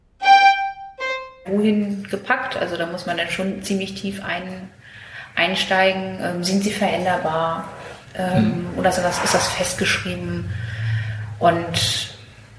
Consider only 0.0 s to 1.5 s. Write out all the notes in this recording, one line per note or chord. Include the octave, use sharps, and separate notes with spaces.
G5
C5